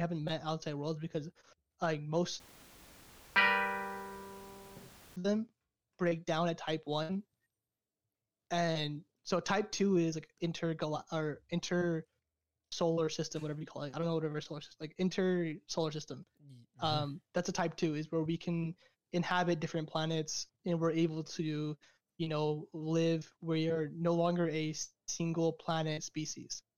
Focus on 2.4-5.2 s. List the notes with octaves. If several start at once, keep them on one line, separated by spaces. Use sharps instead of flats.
G3 G4 A#4 B4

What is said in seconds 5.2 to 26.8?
of them break down at type one, and so type two is like intergal or inter solar system, whatever you call it. I don't know whatever solar system like inter solar system. Mm-hmm. Um, that's a type two is where we can inhabit different planets and we're able to, you know, live where you're no longer a single planet species.